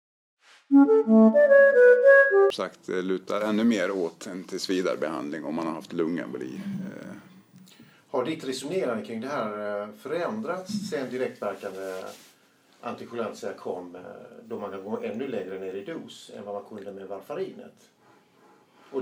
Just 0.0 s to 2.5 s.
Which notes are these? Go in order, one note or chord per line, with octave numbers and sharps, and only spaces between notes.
C#4
A4
A3
D5
C#5
B4
C#5
G4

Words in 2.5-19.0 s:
sagt, det lutar ännu mer åt en tillsvidarebehandling om man har haft lungemboli. Eh, Har ditt resonerande kring det här eh, förändrats sen direktverkande antikoagulantia kom då man kan gå ännu längre ner i dos än vad man kunde med varfarinet? Och